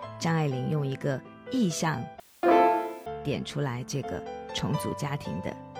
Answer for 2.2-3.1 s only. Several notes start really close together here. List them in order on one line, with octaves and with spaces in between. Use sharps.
F4 C4 E4 A4